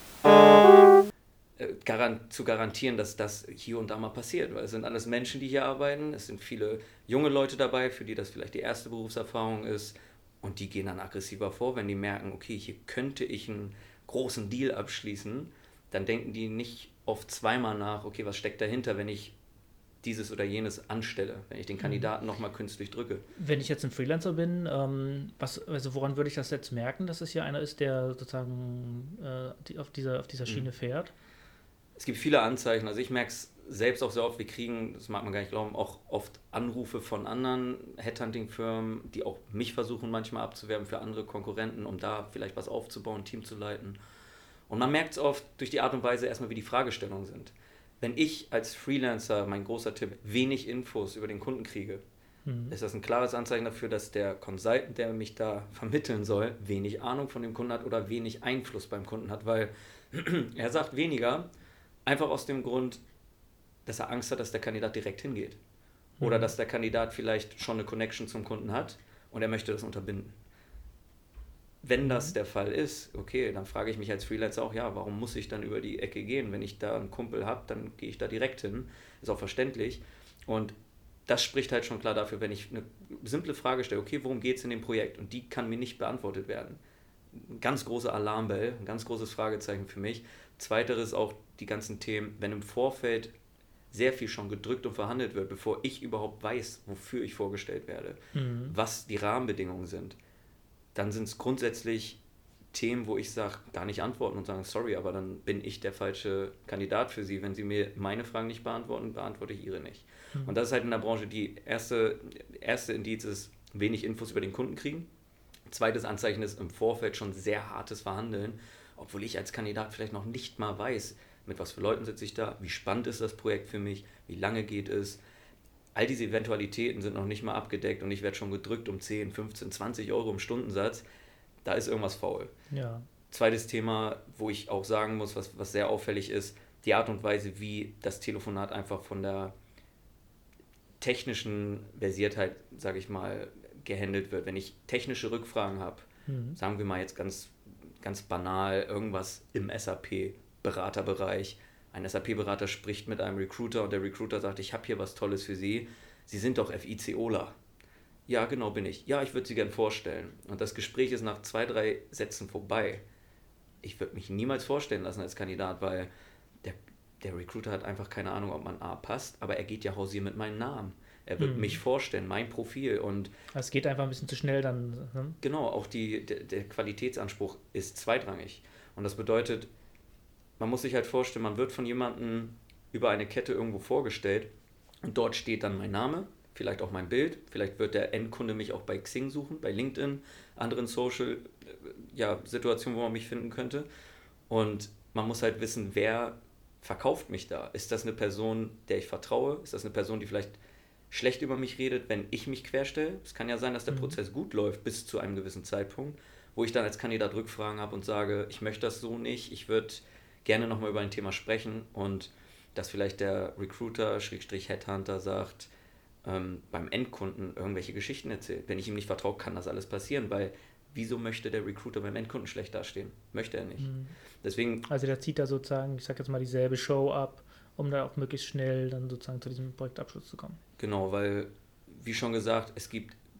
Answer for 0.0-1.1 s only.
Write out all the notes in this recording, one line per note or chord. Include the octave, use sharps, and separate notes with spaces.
D3 G#3
F#4 G4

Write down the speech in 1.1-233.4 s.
äh, garant, zu garantieren, dass das hier und da mal passiert, weil es sind alles Menschen, die hier arbeiten, es sind viele junge Leute dabei, für die das vielleicht die erste Berufserfahrung ist und die gehen dann aggressiver vor, wenn die merken, okay, hier könnte ich einen großen Deal abschließen, dann denken die nicht oft zweimal nach, okay, was steckt dahinter, wenn ich dieses oder jenes anstelle, wenn ich den mhm. Kandidaten nochmal künstlich drücke. Wenn ich jetzt ein Freelancer bin, ähm, was, also woran würde ich das jetzt merken, dass es hier einer ist, der sozusagen äh, die, auf, dieser, auf dieser mhm. Schiene mhm. fährt? Es gibt viele Anzeichen. Also ich merke es selbst auch sehr oft, wir kriegen, das mag man gar nicht glauben, auch oft Anrufe von anderen Headhunting-Firmen, die auch mich versuchen manchmal abzuwerben für andere Konkurrenten, um da vielleicht was aufzubauen, ein Team zu leiten. Und man merkt es oft durch die Art und Weise erstmal, wie die Fragestellungen sind. Wenn ich als Freelancer, mein großer Tipp, wenig Infos über den Kunden kriege, mhm. ist das ein klares Anzeichen dafür, dass der Consultant, der mich da vermitteln soll, wenig Ahnung von dem Kunden hat oder wenig Einfluss beim Kunden hat, weil er sagt weniger, einfach aus dem Grund, dass er Angst hat, dass der Kandidat direkt hingeht. Oder mhm. dass der Kandidat vielleicht schon eine Connection zum Kunden hat und er möchte das unterbinden. Wenn das mhm. der Fall ist, okay, dann frage ich mich als Freelancer auch, ja, warum muss ich dann über die Ecke gehen? Wenn ich da einen Kumpel habe, dann gehe ich da direkt hin. Ist auch verständlich. Und das spricht halt schon klar dafür, wenn ich eine simple Frage stelle, okay, worum geht es in dem Projekt? Und die kann mir nicht beantwortet werden. Ein ganz großer Alarmbell, ein ganz großes Fragezeichen für mich. Zweiteres auch die ganzen Themen, wenn im Vorfeld sehr viel schon gedrückt und verhandelt wird, bevor ich überhaupt weiß, wofür ich vorgestellt werde, mhm. was die Rahmenbedingungen sind, dann sind es grundsätzlich Themen, wo ich sage, gar nicht antworten und sagen, sorry, aber dann bin ich der falsche Kandidat für Sie. Wenn Sie mir meine Fragen nicht beantworten, beantworte ich Ihre nicht. Mhm. Und das ist halt in der Branche die erste, erste Indiz ist, wenig Infos über den Kunden kriegen. Zweites Anzeichen ist im Vorfeld schon sehr hartes Verhandeln, obwohl ich als Kandidat vielleicht noch nicht mal weiß, mit was für Leuten sitze ich da, wie spannend ist das Projekt für mich, wie lange geht es. All diese Eventualitäten sind noch nicht mal abgedeckt und ich werde schon gedrückt um 10, 15, 20 Euro im Stundensatz. Da ist irgendwas faul. Ja. Zweites Thema, wo ich auch sagen muss, was, was sehr auffällig ist, die Art und Weise, wie das Telefonat einfach von der technischen Versiertheit, sage ich mal, gehandelt wird. Wenn ich technische Rückfragen habe, mhm. sagen wir mal jetzt ganz, ganz banal, irgendwas im SAP, Beraterbereich. Ein SAP-Berater spricht mit einem Recruiter und der Recruiter sagt, ich habe hier was Tolles für Sie. Sie sind doch FICOler. Ja, genau bin ich. Ja, ich würde Sie gern vorstellen. Und das Gespräch ist nach zwei, drei Sätzen vorbei. Ich würde mich niemals vorstellen lassen als Kandidat, weil der, der Recruiter hat einfach keine Ahnung, ob man A passt, aber er geht ja hausieren mit meinem Namen. Er wird mhm. mich vorstellen, mein Profil und. Es geht einfach ein bisschen zu schnell dann. Hm? Genau, auch die, der, der Qualitätsanspruch ist zweitrangig. Und das bedeutet, man muss sich halt vorstellen, man wird von jemandem über eine Kette irgendwo vorgestellt und dort steht dann mein Name, vielleicht auch mein Bild, vielleicht wird der Endkunde mich auch bei Xing suchen, bei LinkedIn, anderen Social äh, ja, Situationen, wo man mich finden könnte. Und man muss halt wissen, wer verkauft mich da? Ist das eine Person, der ich vertraue? Ist das eine Person, die vielleicht schlecht über mich redet, wenn ich mich querstelle? Es kann ja sein, dass der mhm. Prozess gut läuft bis zu einem gewissen Zeitpunkt, wo ich dann als Kandidat Rückfragen habe und sage, ich möchte das so nicht, ich würde gerne nochmal über ein Thema sprechen und dass vielleicht der Recruiter, Schrägstrich Headhunter sagt, ähm, beim Endkunden irgendwelche Geschichten erzählt. Wenn ich ihm nicht vertraue, kann das alles passieren, weil wieso möchte der Recruiter beim Endkunden schlecht dastehen? Möchte er nicht. Mhm. Deswegen. Also der zieht da sozusagen, ich sag jetzt mal, dieselbe Show ab, um da auch möglichst schnell dann sozusagen zu diesem Projektabschluss zu kommen. Genau, weil, wie schon gesagt, es gibt